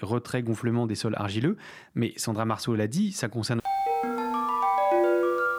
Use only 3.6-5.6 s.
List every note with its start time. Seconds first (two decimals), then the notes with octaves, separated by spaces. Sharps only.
3.65 G5
3.86 A#4
4.03 B3
4.18 A5
4.34 D6
4.49 B5
4.62 G5
4.78 D5
4.92 F4
5.04 B4
5.23 D6
5.38 F6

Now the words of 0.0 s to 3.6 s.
retraits gonflements des sols argileux, mais Sandra Marceau l'a dit, ça concerne